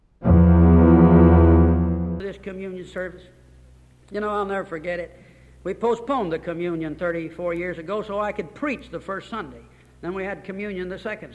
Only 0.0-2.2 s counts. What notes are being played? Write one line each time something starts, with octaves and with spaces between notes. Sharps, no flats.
E2 F3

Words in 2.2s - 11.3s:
this communion service, you know, I'll never forget it. We postponed the communion 34 years ago so I could preach the first Sunday. Then we had communion the second